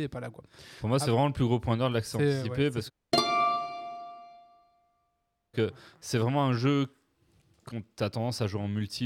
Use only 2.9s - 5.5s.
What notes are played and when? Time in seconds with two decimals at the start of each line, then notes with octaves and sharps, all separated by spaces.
3.13 F5 D6